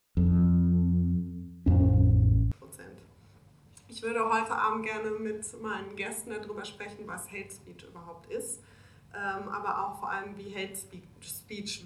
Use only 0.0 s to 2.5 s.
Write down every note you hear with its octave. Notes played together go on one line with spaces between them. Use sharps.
F2
A1 F2 C#4